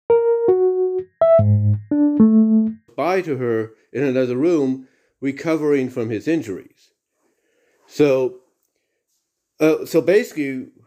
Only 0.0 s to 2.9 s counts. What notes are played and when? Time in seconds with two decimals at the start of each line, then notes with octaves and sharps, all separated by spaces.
0.10 A#4
0.48 F#4
1.21 E5
1.39 G#2
1.91 D4
2.20 A3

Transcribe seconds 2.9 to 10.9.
by to her in another room, recovering from his injuries. So, uh, so basically,